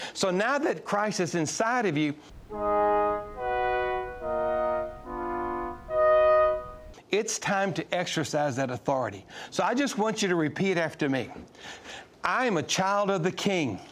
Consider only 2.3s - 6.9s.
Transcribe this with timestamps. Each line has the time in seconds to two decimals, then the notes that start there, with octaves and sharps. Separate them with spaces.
2.50 G#3 D#4 G#4 D#5
3.35 F#4 B4 D#5 F#5
4.20 A#3 F4 A#4 D#5 F#5
5.04 B3 D4 F4
5.88 F#4 B4 D#5